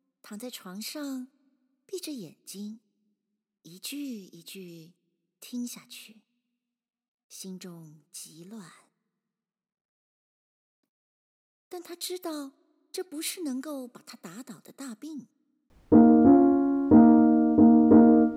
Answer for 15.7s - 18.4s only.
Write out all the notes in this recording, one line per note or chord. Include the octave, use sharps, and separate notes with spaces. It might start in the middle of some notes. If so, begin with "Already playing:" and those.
A#3 D#4
C#4 F4
A#3 D#4
A#3 D#4
A#3 D#4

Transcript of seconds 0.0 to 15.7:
躺在床上，闭着眼睛，一句一句听下去，心中极乱。但他知道这不是能够把他打倒的大病，